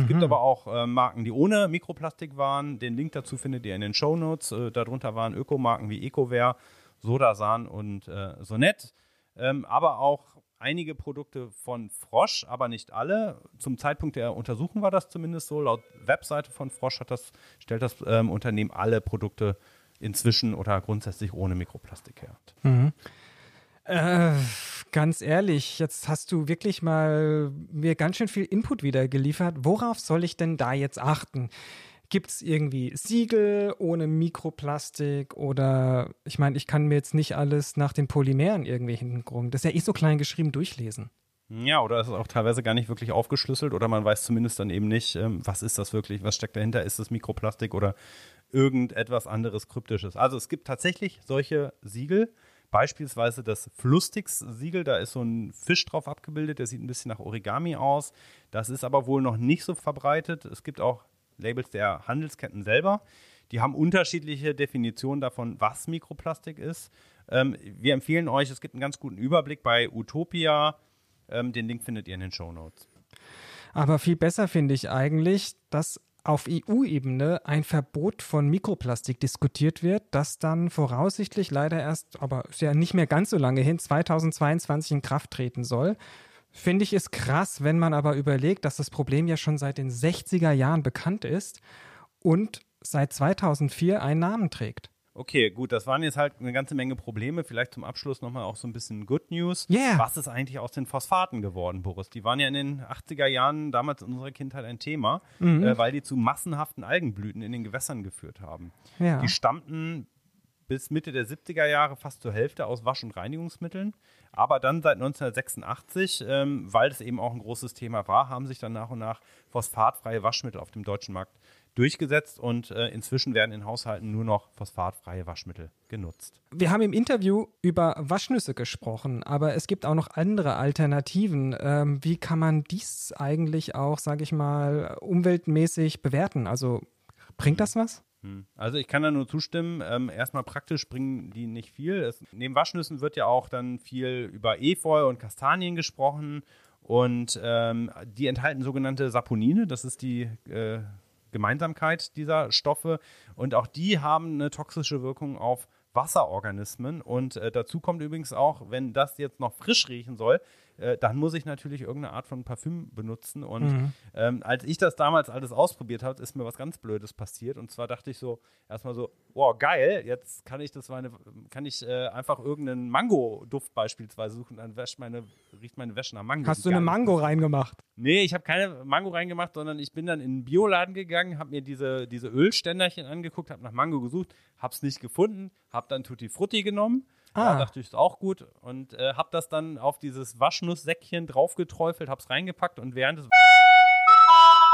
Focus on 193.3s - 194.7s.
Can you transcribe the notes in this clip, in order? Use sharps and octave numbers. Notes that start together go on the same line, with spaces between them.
F#5
E6
B5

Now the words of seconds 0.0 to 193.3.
Es gibt mhm. aber auch äh, Marken, die ohne Mikroplastik waren. Den Link dazu findet ihr in den Show Notes. Äh, darunter waren Ökomarken wie Ecoware, Sodasan und äh, Sonett. Ähm, aber auch einige Produkte von Frosch, aber nicht alle. Zum Zeitpunkt der Untersuchung war das zumindest so. Laut Webseite von Frosch das, stellt das ähm, Unternehmen alle Produkte inzwischen oder grundsätzlich ohne Mikroplastik her. Mhm. Äh, ganz ehrlich, jetzt hast du wirklich mal mir ganz schön viel Input wieder geliefert. Worauf soll ich denn da jetzt achten? Gibt es irgendwie Siegel ohne Mikroplastik oder ich meine, ich kann mir jetzt nicht alles nach den Polymeren irgendwie hinten Das ist ja eh so klein geschrieben durchlesen. Ja, oder ist es auch teilweise gar nicht wirklich aufgeschlüsselt oder man weiß zumindest dann eben nicht, ähm, was ist das wirklich, was steckt dahinter, ist es Mikroplastik oder irgendetwas anderes Kryptisches. Also es gibt tatsächlich solche Siegel, Beispielsweise das Flusstix-Siegel, da ist so ein Fisch drauf abgebildet, der sieht ein bisschen nach Origami aus. Das ist aber wohl noch nicht so verbreitet. Es gibt auch Labels der Handelsketten selber. Die haben unterschiedliche Definitionen davon, was Mikroplastik ist. Ähm, wir empfehlen euch, es gibt einen ganz guten Überblick bei Utopia. Ähm, den Link findet ihr in den Show Notes. Aber viel besser finde ich eigentlich, dass auf EU-Ebene ein Verbot von Mikroplastik diskutiert wird, das dann voraussichtlich leider erst, aber ist ja nicht mehr ganz so lange hin, 2022 in Kraft treten soll. Finde ich es krass, wenn man aber überlegt, dass das Problem ja schon seit den 60er Jahren bekannt ist und seit 2004 einen Namen trägt. Okay, gut, das waren jetzt halt eine ganze Menge Probleme. Vielleicht zum Abschluss nochmal auch so ein bisschen Good News. Yeah. Was ist eigentlich aus den Phosphaten geworden, Boris? Die waren ja in den 80er Jahren damals in unserer Kindheit ein Thema, mhm. äh, weil die zu massenhaften Algenblüten in den Gewässern geführt haben. Ja. Die stammten bis Mitte der 70er Jahre fast zur Hälfte aus Wasch- und Reinigungsmitteln. Aber dann seit 1986, ähm, weil es eben auch ein großes Thema war, haben sich dann nach und nach phosphatfreie Waschmittel auf dem deutschen Markt durchgesetzt und äh, inzwischen werden in Haushalten nur noch phosphatfreie Waschmittel genutzt. Wir haben im Interview über Waschnüsse gesprochen, aber es gibt auch noch andere Alternativen. Ähm, wie kann man dies eigentlich auch, sage ich mal, umweltmäßig bewerten? Also bringt das was? Hm. Also ich kann da nur zustimmen. Ähm, erstmal praktisch bringen die nicht viel. Es, neben Waschnüssen wird ja auch dann viel über Efeu und Kastanien gesprochen und ähm, die enthalten sogenannte Saponine. Das ist die äh, Gemeinsamkeit dieser Stoffe. Und auch die haben eine toxische Wirkung auf Wasserorganismen. Und äh, dazu kommt übrigens auch, wenn das jetzt noch frisch riechen soll, äh, dann muss ich natürlich irgendeine Art von Parfüm benutzen. Und mhm. ähm, als ich das damals alles ausprobiert habe, ist mir was ganz Blödes passiert. Und zwar dachte ich so, erstmal so, wow, geil, jetzt kann ich das meine, kann ich äh, einfach irgendeinen Mango-Duft beispielsweise suchen, dann wäscht meine, riecht meine Wäsche nach Mango. Hast du eine Mango reingemacht? Nee, ich habe keine Mango reingemacht, sondern ich bin dann in den Bioladen gegangen, habe mir diese, diese Ölständerchen angeguckt, habe nach Mango gesucht, hab's nicht gefunden, habe dann Tutti Frutti genommen Ah. Da dachte ich, ist auch gut. Und äh, habe das dann auf dieses Waschnusssäckchen draufgeträufelt, habe es reingepackt und während des